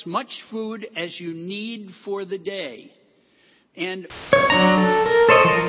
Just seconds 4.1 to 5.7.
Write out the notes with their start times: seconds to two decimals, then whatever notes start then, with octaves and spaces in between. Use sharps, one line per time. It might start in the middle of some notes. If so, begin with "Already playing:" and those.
4.33 C#5
4.50 F#3 D4 A#5
4.78 A4
5.06 A#4
5.29 A4 C5 C#5 D#5
5.45 F3 A#4